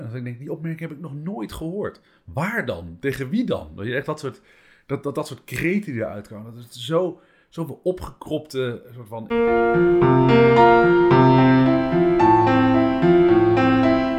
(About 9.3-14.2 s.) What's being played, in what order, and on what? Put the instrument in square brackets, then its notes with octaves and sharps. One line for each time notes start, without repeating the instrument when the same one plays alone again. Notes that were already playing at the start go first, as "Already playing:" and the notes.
Already playing: [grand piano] A#3
F4
F3
C3
A#3
F4 A#5
F3
C3
C4
E4
F3
A2 A5
C4
E4
F3
A2
C4
E4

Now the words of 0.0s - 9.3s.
En dan denk ik, die opmerking heb ik nog nooit gehoord. Waar dan? Tegen wie dan? Dat je echt dat soort, dat, dat, dat soort kreten die eruit kwamen. Dat is zo, zoveel opgekropte soort van.